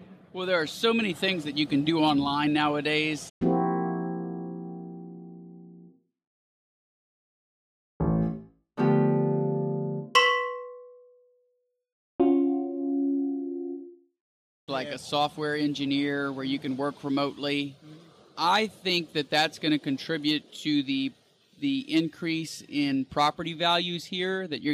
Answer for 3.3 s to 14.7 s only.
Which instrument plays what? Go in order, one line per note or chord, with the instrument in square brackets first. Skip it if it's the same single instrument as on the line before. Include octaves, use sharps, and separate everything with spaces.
[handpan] F3 A#3 C4 E4 F#4 G4
[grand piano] A1
[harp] D3 F3 A3 B3 F4 G4
[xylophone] B4 C6 C#6 B6 E7
[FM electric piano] C#4 F4 F#4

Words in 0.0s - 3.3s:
Well, there are so many things that you can do online nowadays,